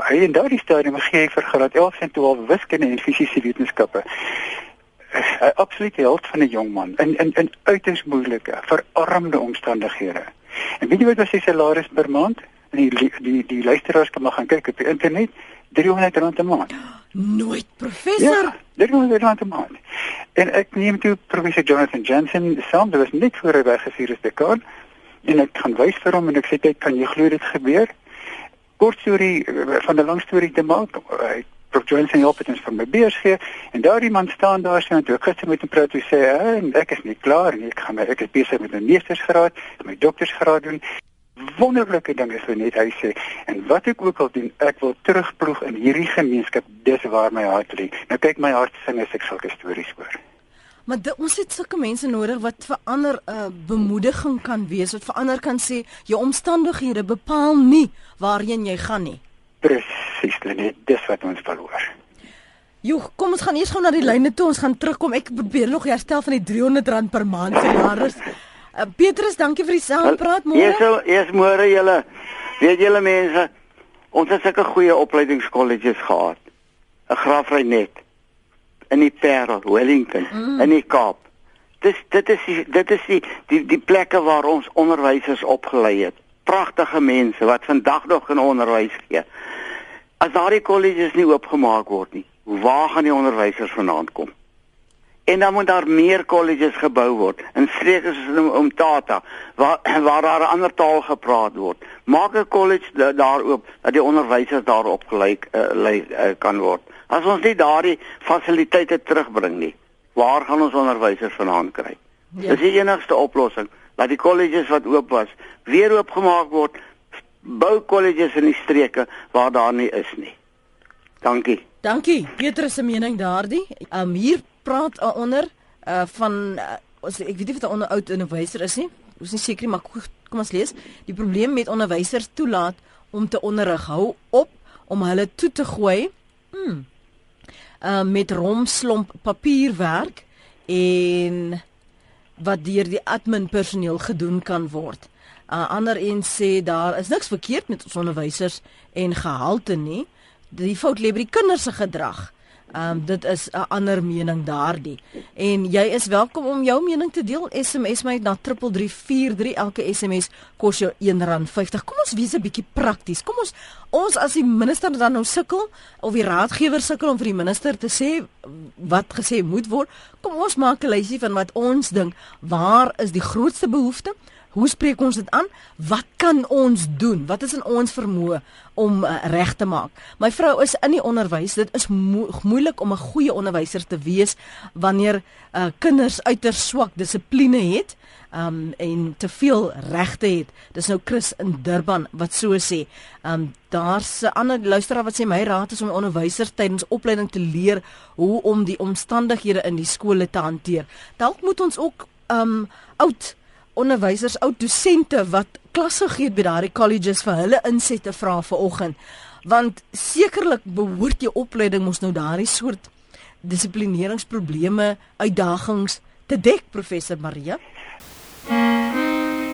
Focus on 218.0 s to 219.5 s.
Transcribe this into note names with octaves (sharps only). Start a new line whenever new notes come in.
A#3 C#4
C4 D#4